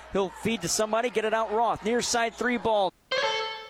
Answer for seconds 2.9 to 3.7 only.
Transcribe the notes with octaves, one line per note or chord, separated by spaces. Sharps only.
C5
C#5
A4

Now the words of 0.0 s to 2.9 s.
He'll feed to somebody. Get it out. Roth. Near side three ball.